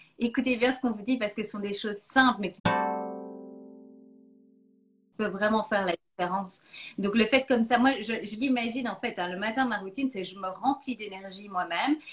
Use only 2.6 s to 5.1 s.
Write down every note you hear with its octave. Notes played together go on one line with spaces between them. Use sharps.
G3 A3 C4 F#4 A4 D5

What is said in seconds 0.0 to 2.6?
écoutez bien ce qu'on vous dit parce que ce sont des choses simples, mais qui